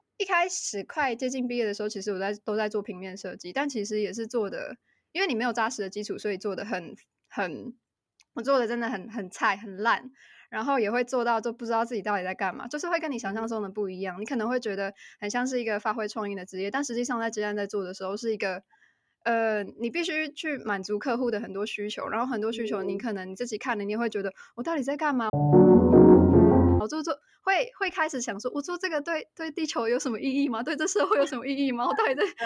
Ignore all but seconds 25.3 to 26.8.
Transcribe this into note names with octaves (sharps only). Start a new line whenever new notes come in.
D3
F#3 A#3 D4
E2
C#3 F#3 A#3 D#4
F2
C#3 F3 A3
F2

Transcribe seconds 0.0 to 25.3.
一开始快接近毕业的时候，其实我在都在做平面设计，但其实也是做的，因为你没有扎实的基础，所以做的很很，我做的真的很很菜很烂。然后也会做到，就不知道自己到底在干嘛，就是会跟你想象中的不一样。你可能会觉得很像是一个发挥创意的职业，但实际上在接案在做的时候，是一个呃，你必须去满足客户的很多需求，然后很多需求你可能你自己看了，你也会觉得我到底在干嘛？